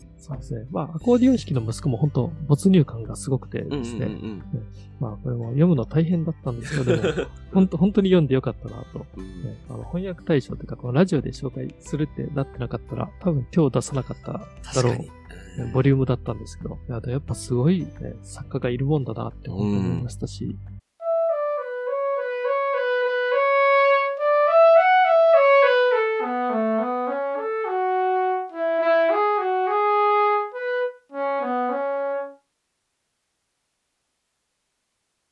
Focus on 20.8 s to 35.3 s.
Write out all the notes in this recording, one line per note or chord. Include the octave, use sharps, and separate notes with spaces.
E5
D5
B4
C#5
B4
C#5
B4
B4
C#5
D5
E5
F#5
E5
C#5
B4
A4
B3
A3
B3
C#4
A4
F#4
E4
E4
G#4
F#4
G#4
B4
C#4
B3
C#4